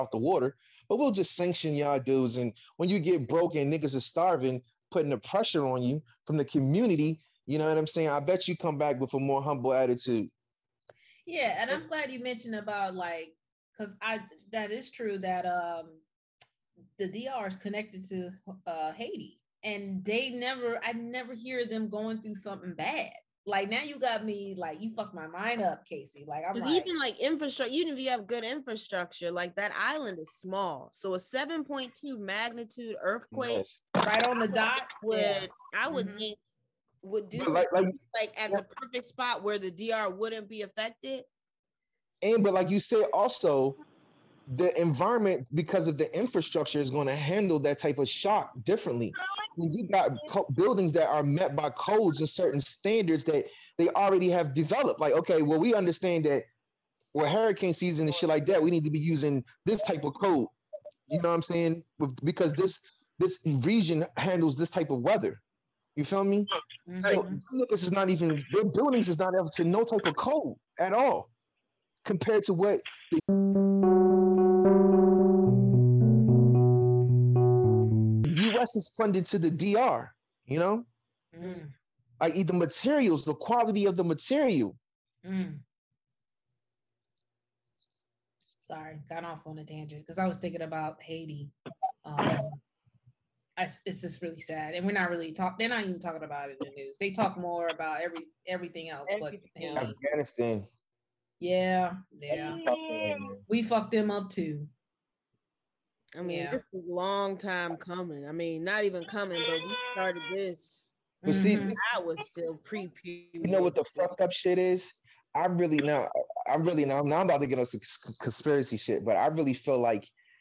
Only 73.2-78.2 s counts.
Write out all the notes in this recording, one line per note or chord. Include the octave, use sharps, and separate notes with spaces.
G3
G3
F#4
G3
F#4
G3
F#4
G3
B2
B2
A3
B2
F#4
B2
B2
F#4
A2
A2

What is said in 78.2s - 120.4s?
U.S. is funded to the DR. You know, Mm, like the materials, the quality of the material. mm. Sorry, got off on a tangent because I was thinking about Haiti. Um, I, it's just really sad, and we're not really talking. They're not even talking about it in the news. They talk more about every everything else, but Everything Haiti. else. Afghanistan. Yeah, yeah, we fucked them up too. I mean, Yeah. this was a long time coming. I mean, not even coming, but we started this. But see, Mhm. I was still pre you know what the fucked up shit is? I really now, I'm really now, now I'm not about to get on some conspiracy shit, but I really feel like